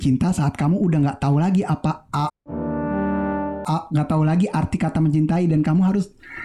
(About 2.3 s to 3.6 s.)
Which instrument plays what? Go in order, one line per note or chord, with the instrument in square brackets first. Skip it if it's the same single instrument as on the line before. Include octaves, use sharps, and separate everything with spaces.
[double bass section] D#2 E3 [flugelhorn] D4
[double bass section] D#2 G3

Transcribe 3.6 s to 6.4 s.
nggak tahu lagi arti kata mencintai dan kamu harus